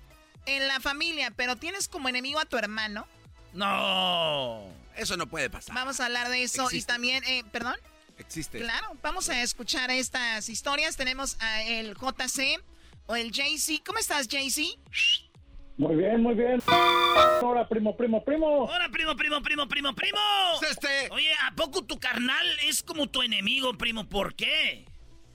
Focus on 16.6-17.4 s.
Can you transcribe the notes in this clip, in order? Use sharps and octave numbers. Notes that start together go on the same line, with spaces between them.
F4 B4 D6
D#5 D#6 E6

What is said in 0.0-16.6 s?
en la familia, pero tienes como enemigo a tu hermano. No. Eso no puede pasar. Vamos a hablar de eso y también, eh, perdón. Existe. Claro, vamos a escuchar estas historias. Tenemos a el JC o el JC. ¿Cómo estás, JC? Muy bien, muy bien.